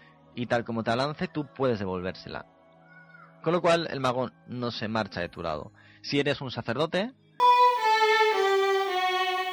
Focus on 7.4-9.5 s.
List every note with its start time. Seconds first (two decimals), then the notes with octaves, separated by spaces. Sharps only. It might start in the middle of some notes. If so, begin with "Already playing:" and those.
Already playing: B4
7.78 A4
8.34 G4
8.89 F#4